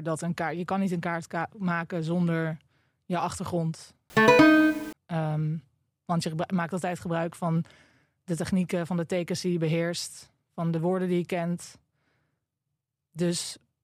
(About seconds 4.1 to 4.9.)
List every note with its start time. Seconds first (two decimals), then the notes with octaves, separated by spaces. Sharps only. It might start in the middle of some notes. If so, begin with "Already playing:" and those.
4.17 A3
4.28 B4
4.39 D#4